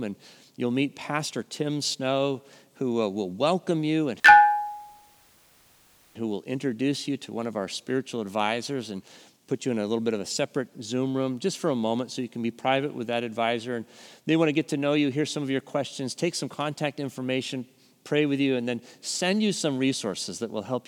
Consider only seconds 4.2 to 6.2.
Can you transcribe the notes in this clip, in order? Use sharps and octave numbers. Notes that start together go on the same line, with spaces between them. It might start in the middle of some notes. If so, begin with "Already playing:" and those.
G#5 F#6 G6 A6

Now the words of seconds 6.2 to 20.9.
who will introduce you to one of our spiritual advisors and put you in a little bit of a separate Zoom room just for a moment so you can be private with that advisor. And they want to get to know you, hear some of your questions, take some contact information, pray with you, and then send you some resources that will help